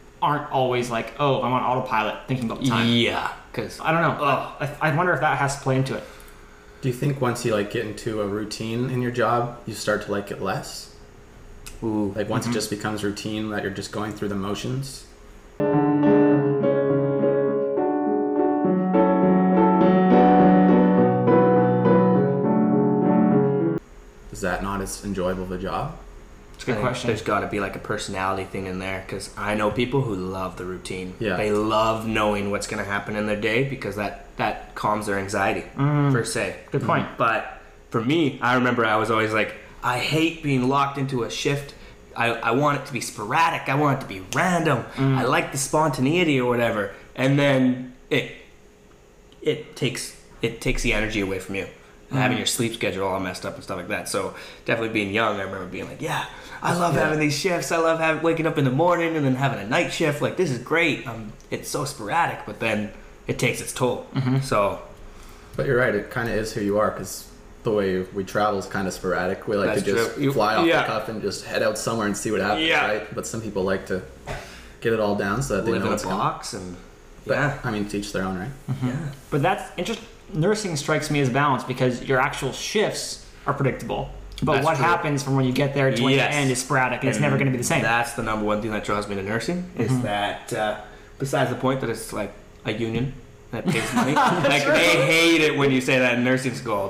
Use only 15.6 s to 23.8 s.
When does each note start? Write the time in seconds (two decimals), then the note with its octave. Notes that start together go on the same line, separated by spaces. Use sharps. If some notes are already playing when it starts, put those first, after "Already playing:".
Already playing: D3 G#3 D4
15.73 D3
16.03 G#3 D4
16.32 C#3
16.60 G#3 C#4
16.90 C#3
17.19 G#3 C#4
17.48 G#3
17.77 D4 F#4
18.07 G#3
18.36 D4 F#4
18.64 F#3
18.94 C#4 E4 A4
19.23 F#3
19.52 C#4 E4 A4
19.81 F#3
20.10 B3 D4 F#4
20.40 F#3
20.68 B3 D4 F#4
20.98 B2
21.27 F#3 B3 E4 B4
21.56 B2
21.85 F#3 B3 E4 B4
22.15 C#3
22.43 F#3 A3 D4
22.72 C#3
23.02 F#3 A3 D4
23.31 C#3
23.60 E3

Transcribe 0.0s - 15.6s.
aren't always like, oh, I'm on autopilot thinking about time. Yeah, because I don't know. I, I wonder if that has to play into it. Do you think once you like get into a routine in your job, you start to like it less? ooh, Like once it mm-hmm. just becomes routine that you're just going through the motions,